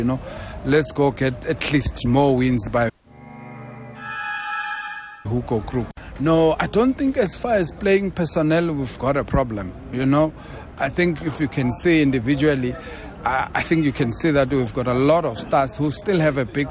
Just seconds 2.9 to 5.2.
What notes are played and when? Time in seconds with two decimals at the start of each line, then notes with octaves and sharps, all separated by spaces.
3.08 D2 B2
3.98 G#5 A5 D#6 E6 F#6 G6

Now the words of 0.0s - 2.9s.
know let's go get at least more wins by